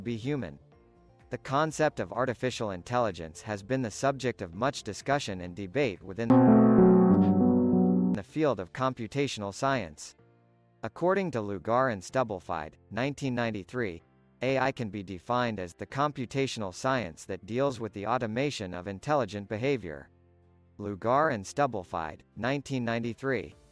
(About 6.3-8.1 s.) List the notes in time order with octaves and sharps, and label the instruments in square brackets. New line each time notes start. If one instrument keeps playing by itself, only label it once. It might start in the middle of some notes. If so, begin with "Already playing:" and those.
Already playing: [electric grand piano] B2 C4
A3
F#3
G2
B3
F#3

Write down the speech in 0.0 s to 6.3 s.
be human. The concept of artificial intelligence has been the subject of much discussion and debate within